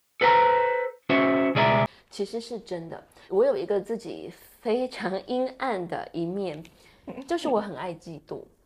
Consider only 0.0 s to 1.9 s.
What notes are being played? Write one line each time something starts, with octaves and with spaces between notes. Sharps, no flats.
A4 B4 C5 G5 A#5
C#4 F#4 C5 E5
C#2 B2 G#4 D5 E5 A#5